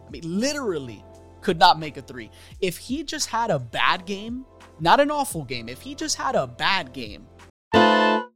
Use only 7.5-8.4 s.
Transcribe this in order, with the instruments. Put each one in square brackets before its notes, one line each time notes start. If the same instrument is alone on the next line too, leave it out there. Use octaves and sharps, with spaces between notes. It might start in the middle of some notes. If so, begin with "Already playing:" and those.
[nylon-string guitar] A3 D#4 F4 [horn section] B4 C5 A5